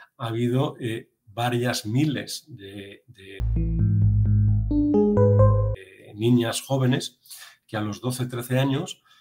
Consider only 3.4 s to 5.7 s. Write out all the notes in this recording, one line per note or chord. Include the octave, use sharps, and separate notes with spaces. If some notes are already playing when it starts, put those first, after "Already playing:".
Already playing: A1
E3
G#2
A1
G#2
G#1
D4
G#3 G#4
G#2 B4
G#1 C5